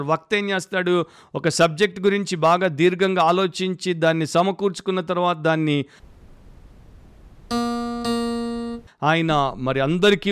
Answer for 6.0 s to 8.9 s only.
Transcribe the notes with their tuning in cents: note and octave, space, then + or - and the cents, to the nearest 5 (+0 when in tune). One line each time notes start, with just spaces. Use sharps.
A#3 +30
A#3 +10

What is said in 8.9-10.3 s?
ఆయన మరి అందరికీ